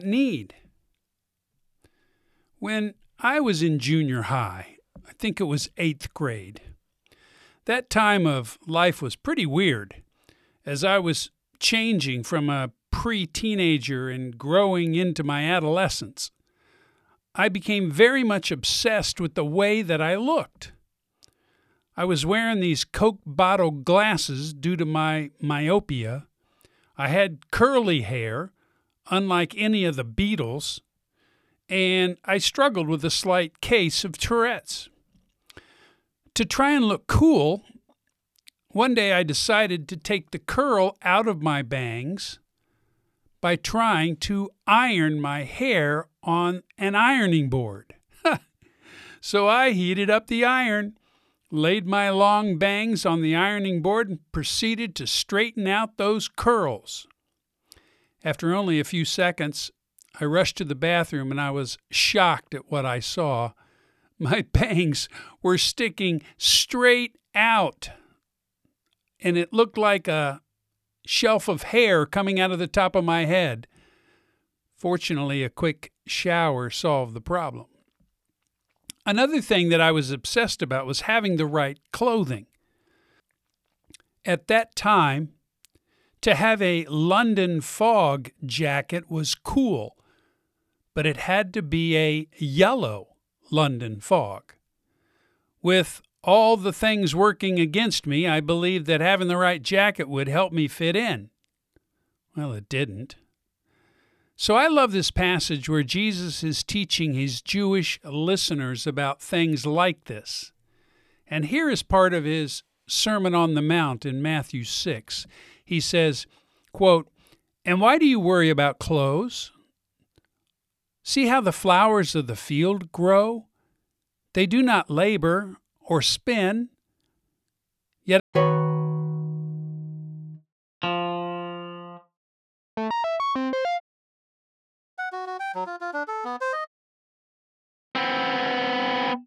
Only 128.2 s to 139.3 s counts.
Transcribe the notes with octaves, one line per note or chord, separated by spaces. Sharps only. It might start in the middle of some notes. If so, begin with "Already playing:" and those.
D#3 F#4 B4 C#5
F3
A3
A#5
E5
C#6
C4
C5
F5
F#5
F#4
F#4
G5
F#3
F4
F4
D4
A4
B3
C5
D#5
B3 C4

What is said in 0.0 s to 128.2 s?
Need. When I was in junior high, I think it was eighth grade, that time of life was pretty weird as I was changing from a pre teenager and growing into my adolescence. I became very much obsessed with the way that I looked. I was wearing these Coke bottle glasses due to my myopia. I had curly hair, unlike any of the Beatles, and I struggled with a slight case of Tourette's. To try and look cool, one day I decided to take the curl out of my bangs by trying to iron my hair on an ironing board. so I heated up the iron laid my long bangs on the ironing board, and proceeded to straighten out those curls. After only a few seconds, I rushed to the bathroom and I was shocked at what I saw. My bangs were sticking straight out, and it looked like a shelf of hair coming out of the top of my head. Fortunately, a quick shower solved the problem. Another thing that I was obsessed about was having the right clothing. At that time, to have a London fog jacket was cool, but it had to be a yellow London fog. With all the things working against me, I believed that having the right jacket would help me fit in. Well, it didn't. So I love this passage where Jesus is teaching his Jewish listeners about things like this. And here is part of his Sermon on the Mount in Matthew 6. He says, quote, And why do you worry about clothes? See how the flowers of the field grow? They do not labor or spin. Yet